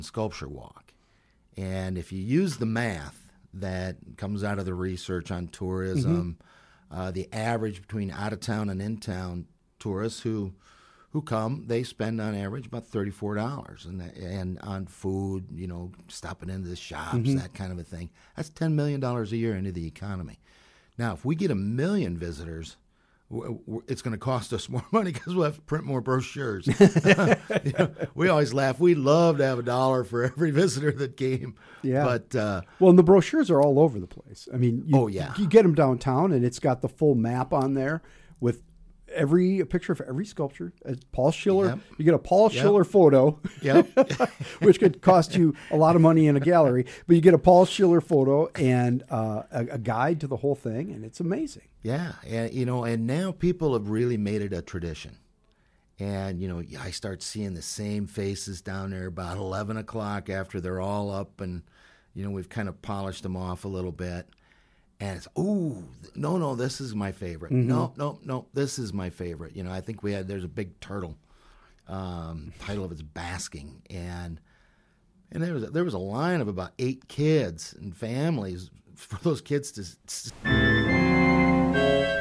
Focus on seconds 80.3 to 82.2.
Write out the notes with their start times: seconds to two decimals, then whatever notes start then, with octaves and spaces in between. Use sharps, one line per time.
80.45 C#2 A2 C3 E4 A6
80.88 D#2 D3 F3 F#3 C4 C7
81.74 C#3 C#5 E5 G6